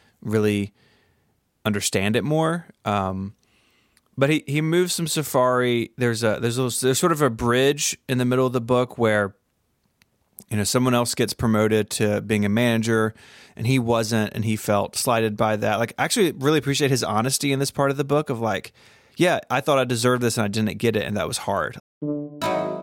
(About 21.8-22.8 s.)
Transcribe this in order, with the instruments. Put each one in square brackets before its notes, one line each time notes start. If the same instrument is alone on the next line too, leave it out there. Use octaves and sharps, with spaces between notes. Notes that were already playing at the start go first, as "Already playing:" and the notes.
[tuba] D3
[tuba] G#1 [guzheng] F#3 D#4 E4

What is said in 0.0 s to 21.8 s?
really understand it more. Um, but he, he moves some Safari. There's a there's a, there's sort of a bridge in the middle of the book where you know someone else gets promoted to being a manager and he wasn't and he felt slighted by that. Like I actually really appreciate his honesty in this part of the book of like yeah i thought i deserved this and i didn't get it and that was hard.